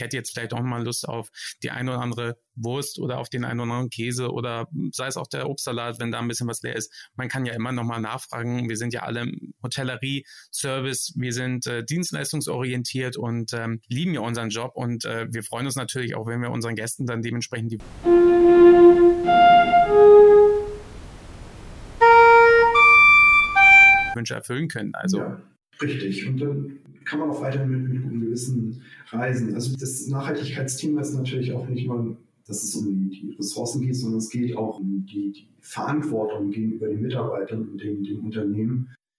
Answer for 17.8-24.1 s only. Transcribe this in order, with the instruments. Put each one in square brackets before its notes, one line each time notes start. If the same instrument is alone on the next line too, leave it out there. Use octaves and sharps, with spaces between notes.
[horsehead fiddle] F4
F4
F5
G#4
[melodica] A#4
D6
G5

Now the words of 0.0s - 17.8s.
hätte jetzt vielleicht auch mal Lust auf die eine oder andere Wurst oder auf den einen oder anderen Käse oder sei es auch der Obstsalat, wenn da ein bisschen was leer ist. Man kann ja immer nochmal nachfragen. Wir sind ja alle im Hotellerie-Service, wir sind äh, dienstleistungsorientiert und ähm, lieben ja unseren Job und äh, wir freuen uns natürlich auch, wenn wir unseren Gästen dann dementsprechend die